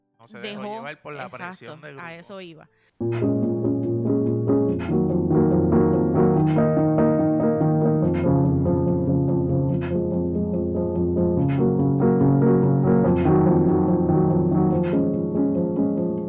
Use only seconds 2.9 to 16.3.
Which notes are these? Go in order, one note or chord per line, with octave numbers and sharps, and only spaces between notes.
A#2
G#3 C#4 G#4
A#2
G#3 C#4 G#4
A#2
G#3 C#4 G#4
A#2
G#3 C#4 G#4
F2
D#3 F#3 A#3
F2
D#3 F#3 A#3
F2
D#3 F#3 A#3
F2
D#3 F#3 A#3
D#3
A#3 D#4
D#3
A#3 D#4
D#3
A#3 D#4
D#3
A#3 D#4
F2
C#3 F3
F2
C#3 F3
F2
C#3 F3
F2
C#3 F3
F2
F3 G#3
F2
F3 G#3
F2
F3 G#3
F2
F3 G#3
C#3
F#3 A#3
C#3
F#3 A#3
C#3
F#3 A#3
C#3
F#3 A#3
F2
D#3 F#3
F2
D#3 F#3
F2
D#3 F#3
F2
D#3 F#3
F3
G#3 C#4
F3
G#3 C#4
F3
G#3 C#4
F3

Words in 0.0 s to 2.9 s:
no se dejó, dejó llevar por la exacto, presión de grupo A eso iba.